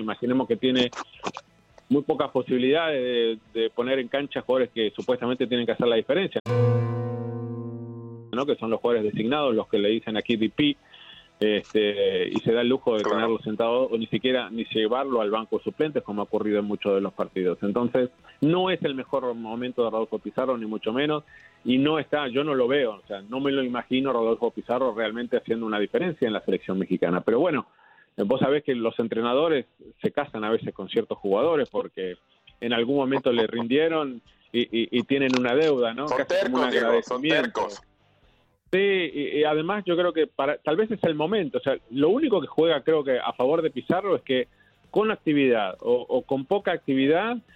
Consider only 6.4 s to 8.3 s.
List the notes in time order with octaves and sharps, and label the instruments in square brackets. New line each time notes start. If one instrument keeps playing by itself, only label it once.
[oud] A#2 B3